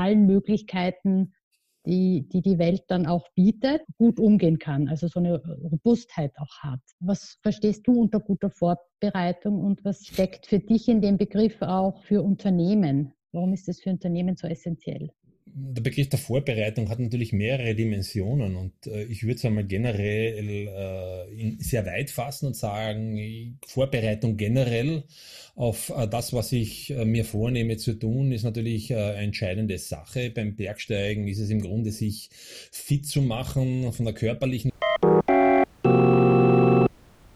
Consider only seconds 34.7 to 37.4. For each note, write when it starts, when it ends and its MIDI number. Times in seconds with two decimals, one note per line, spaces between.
34.82 34.96 75
34.82 34.96 76
34.82 34.96 84
35.03 35.20 52
35.03 35.20 55
35.03 35.20 66
35.03 35.20 68
35.03 35.20 70
35.28 35.63 61
35.28 35.63 66
35.28 35.63 76
35.28 35.63 77
35.28 35.63 79
35.85 36.86 48
35.85 36.86 53
35.85 36.86 58
35.85 36.86 66
35.85 36.86 67
35.85 36.86 88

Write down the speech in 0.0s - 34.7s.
allen Möglichkeiten die, die die Welt dann auch bietet, gut umgehen kann, also so eine Robustheit auch hat. Was verstehst du unter guter Vorbereitung und was steckt für dich in dem Begriff auch für Unternehmen? Warum ist das für Unternehmen so essentiell? Der Begriff der Vorbereitung hat natürlich mehrere Dimensionen und äh, ich würde es einmal generell äh, sehr weit fassen und sagen, Vorbereitung generell auf äh, das, was ich äh, mir vornehme zu tun, ist natürlich äh, eine entscheidende Sache. Beim Bergsteigen ist es im Grunde, sich fit zu machen von der körperlichen